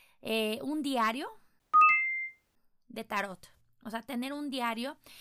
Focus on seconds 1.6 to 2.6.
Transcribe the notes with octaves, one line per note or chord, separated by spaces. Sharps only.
D#6
E7
C7